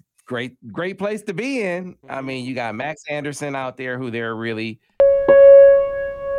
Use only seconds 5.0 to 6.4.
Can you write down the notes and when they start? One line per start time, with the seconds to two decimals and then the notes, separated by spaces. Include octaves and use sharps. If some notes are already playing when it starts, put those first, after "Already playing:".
Already playing: C#5
5.28 C#5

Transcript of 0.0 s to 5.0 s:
great, great place to be in. I mm-hmm. mean, you got Max Anderson out there who they're really